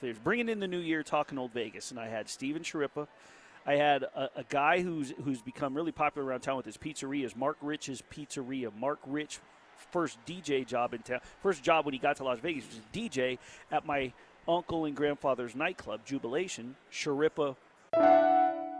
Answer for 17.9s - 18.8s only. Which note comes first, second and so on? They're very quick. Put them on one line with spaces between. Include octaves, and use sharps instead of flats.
E5 E4 D4 F#5